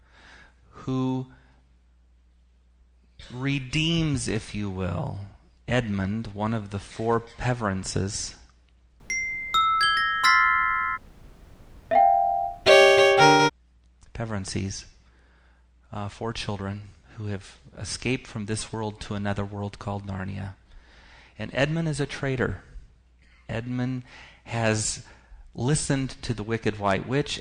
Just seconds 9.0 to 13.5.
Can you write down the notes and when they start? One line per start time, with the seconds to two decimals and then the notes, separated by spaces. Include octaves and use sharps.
9.10 C7
9.54 E6
9.81 G#6 G7
9.97 A#6
10.24 C6 E6 F6 A6 B6 C7
11.91 E5 F5 G5
12.66 G4 C#5 D#5 E5
13.18 D3 A#4 G5